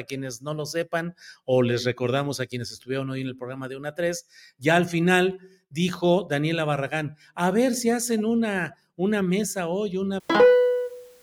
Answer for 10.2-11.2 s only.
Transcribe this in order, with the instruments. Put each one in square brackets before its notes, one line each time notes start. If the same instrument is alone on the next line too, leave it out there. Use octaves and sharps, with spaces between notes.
[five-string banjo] E4
G#3
B4